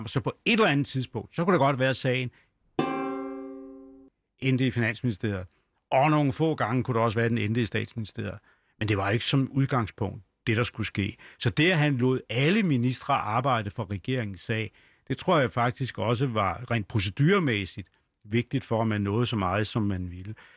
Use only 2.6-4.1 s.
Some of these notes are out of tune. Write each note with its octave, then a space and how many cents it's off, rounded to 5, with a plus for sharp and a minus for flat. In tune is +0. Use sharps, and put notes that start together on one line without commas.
C#4 -40 G4 +0 C5 +10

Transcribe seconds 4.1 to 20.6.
endte i Finansministeriet. Og nogle få gange kunne det også være, at den endte i Statsministeriet. Men det var ikke som udgangspunkt det, der skulle ske. Så det, at han lod alle ministre arbejde for regeringens sag, det tror jeg faktisk også var rent proceduremæssigt vigtigt for, at man nåede så meget, som man ville.